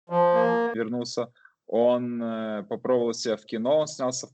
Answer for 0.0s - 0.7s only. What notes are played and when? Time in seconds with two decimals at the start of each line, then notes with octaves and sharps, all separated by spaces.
0.10 F3
0.34 A#3